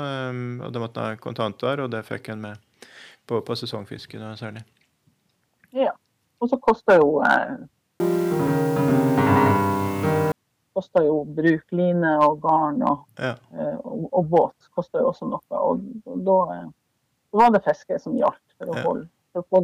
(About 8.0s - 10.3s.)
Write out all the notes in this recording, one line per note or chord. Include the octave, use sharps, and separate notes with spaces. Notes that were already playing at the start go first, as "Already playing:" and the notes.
Already playing: F3 G3 G#3
D#3
C#3
D#3
C#3
C3
G#2
G2
G#2
G2
D#3